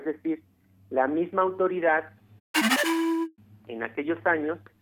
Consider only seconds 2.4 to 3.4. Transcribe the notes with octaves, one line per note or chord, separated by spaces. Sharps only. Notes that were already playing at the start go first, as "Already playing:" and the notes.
D#4
A3
C4
D5
E4